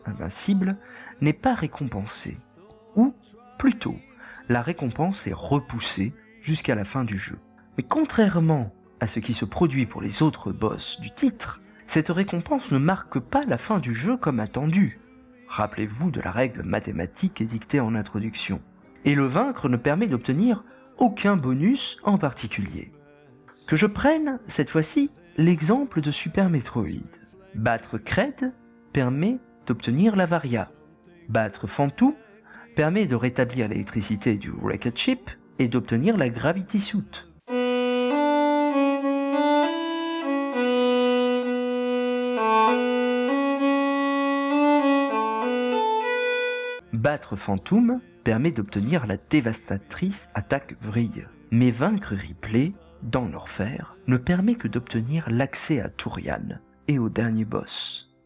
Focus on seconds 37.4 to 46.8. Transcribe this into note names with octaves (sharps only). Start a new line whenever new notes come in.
B3
D4
C#4
C#4
D4
E4
C#4
B3
B3
A3
B3
C#4
C#4
D4
C#4
A3
B3
A4
B4